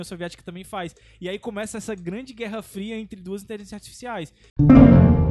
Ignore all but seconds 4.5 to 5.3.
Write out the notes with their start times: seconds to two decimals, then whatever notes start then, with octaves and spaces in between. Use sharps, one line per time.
4.59 D3
4.70 C4
4.75 F1 A#3
4.92 D#2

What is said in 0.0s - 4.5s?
Soviética também faz. E aí começa essa grande guerra fria entre duas inteligências artificiais.